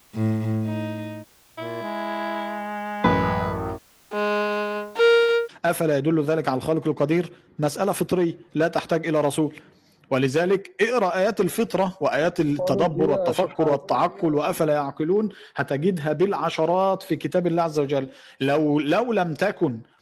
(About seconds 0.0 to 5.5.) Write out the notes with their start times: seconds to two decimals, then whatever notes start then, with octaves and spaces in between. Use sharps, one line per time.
0.15 A2
0.64 D#4
1.58 A#2 E4
1.82 G#3
3.04 A1 F#2 B4
4.13 G#3
4.97 A#4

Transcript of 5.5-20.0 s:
أفلا يدل ذلك على الخالق القدير؟ مسألة فطرية لا تحتاج إلى رسول. ولذلك اقرأ آيات الفطرة وآيات التدبر والتفكر والتعقل وأفلا يعقلون هتجدها بالعشرات في كتاب الله عز وجل. لو لو لم تكن